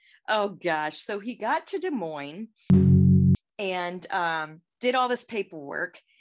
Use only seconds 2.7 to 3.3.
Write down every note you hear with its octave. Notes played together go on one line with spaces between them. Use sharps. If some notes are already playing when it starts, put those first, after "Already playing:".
Already playing: F#2 C#3 F#3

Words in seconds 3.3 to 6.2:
and um, did all this paperwork.